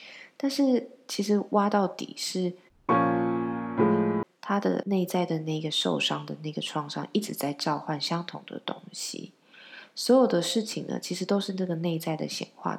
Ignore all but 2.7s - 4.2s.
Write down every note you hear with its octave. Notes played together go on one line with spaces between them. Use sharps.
A#2 F3 A#3 C#4 C#6
A2 F3 G#3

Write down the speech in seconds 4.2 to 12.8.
他的内在的那个受伤的那个创伤一直在召唤相同的东西。所有的事情呢，其实都是那个内在的显化。